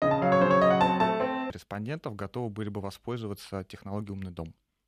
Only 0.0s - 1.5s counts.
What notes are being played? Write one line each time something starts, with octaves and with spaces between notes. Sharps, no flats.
C#3 D#5
A5
F#3 F5
C#5
C#3 C5
C#5
F#3 D#5
F#5
C4 A5
A3 A5
C4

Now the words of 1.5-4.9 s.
респондентов готовы были бы воспользоваться технологией «Умный дом».